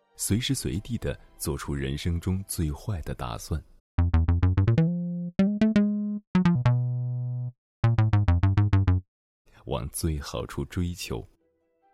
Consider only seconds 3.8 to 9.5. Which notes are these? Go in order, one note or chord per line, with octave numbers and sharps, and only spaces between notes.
F2
E2
F2
F#2
G2
A#2
E3
F3
G3
G#3
A3
G#3
F#3
F3
B2
B2
A#2
A2
G#2
F2
G2
G#2
G2
F#2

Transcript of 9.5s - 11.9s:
往最好处追求。